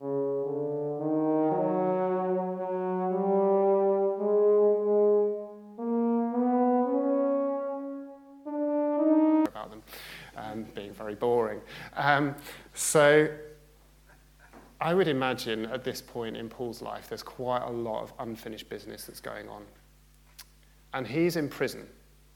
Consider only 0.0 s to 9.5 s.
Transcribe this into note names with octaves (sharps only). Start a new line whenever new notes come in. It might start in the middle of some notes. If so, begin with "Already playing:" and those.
Already playing: C#3
D3
D#3
F#3
F#3
G3
G#3
G#3
A#3
B3
C#4
D4
D#4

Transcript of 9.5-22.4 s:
about them, um, being very boring. Um, so I would imagine at this point in Paul's life, there's quite a lot of unfinished business that's going on. And he's in prison.